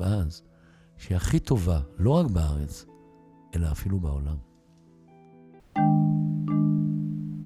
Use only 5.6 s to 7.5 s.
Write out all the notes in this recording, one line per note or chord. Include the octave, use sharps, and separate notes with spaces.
D#3 G#3 D4 G5
D#3 G#3 D4